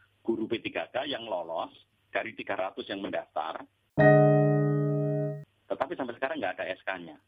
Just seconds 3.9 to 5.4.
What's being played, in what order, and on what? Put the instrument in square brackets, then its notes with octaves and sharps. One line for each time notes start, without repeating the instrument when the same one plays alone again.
[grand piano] D3 G#3 D#5 F#5 A#6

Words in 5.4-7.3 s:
tetapi sampai sekarang nggak ada SK-nya.